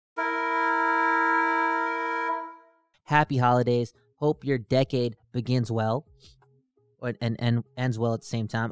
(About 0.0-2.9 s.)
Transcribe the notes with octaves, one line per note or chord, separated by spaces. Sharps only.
E4 A#4